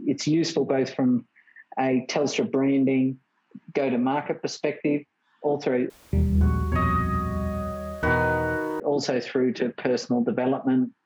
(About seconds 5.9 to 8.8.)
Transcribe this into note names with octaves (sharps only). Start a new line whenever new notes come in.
E1 D#2 G3
A#1 G#3 F#4
A#1 F2 B2 C#5 D#5
E2 B2 D#3 F#4 B4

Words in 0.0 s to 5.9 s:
it's useful both from a Telstra branding go to market perspective, also